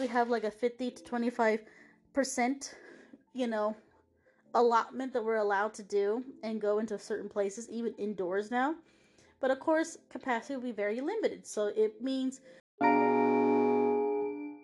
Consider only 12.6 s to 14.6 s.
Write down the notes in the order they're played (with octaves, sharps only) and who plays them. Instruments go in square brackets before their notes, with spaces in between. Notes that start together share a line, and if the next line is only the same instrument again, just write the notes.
[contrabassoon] B2 [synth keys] D4 D7 [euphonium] G#4 [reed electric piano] F5 A#5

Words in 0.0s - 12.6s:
we have like a 50 to 25 percent, you know, allotment that we're allowed to do and go into certain places, even indoors now. But of course, capacity will be very limited. So it means